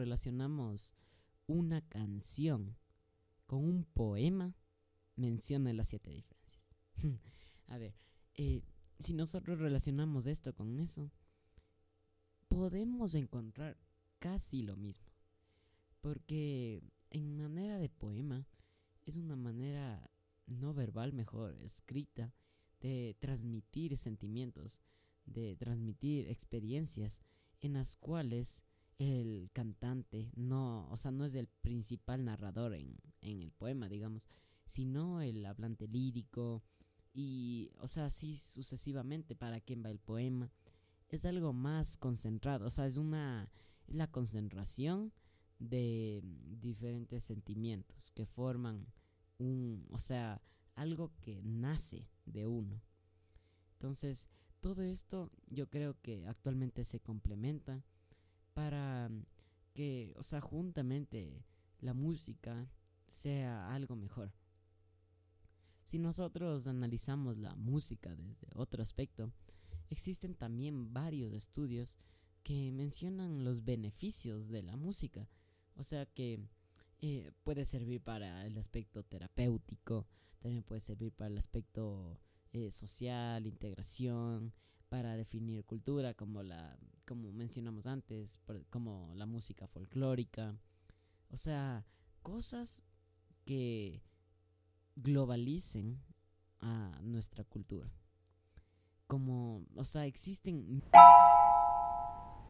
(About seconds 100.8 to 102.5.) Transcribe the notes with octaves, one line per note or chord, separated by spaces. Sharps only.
F5 G#5 A5 B5 E6